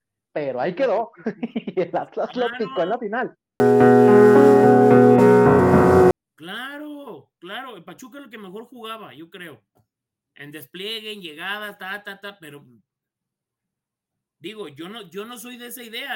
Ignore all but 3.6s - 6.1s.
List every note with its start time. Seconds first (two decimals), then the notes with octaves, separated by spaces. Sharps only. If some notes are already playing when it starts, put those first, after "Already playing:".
Already playing: B2 G#4
3.80 B2
4.08 G#3
4.35 C#4
4.63 B2
4.91 B2
5.18 F#3 G#4
5.46 F#1
5.59 F#4
5.74 F2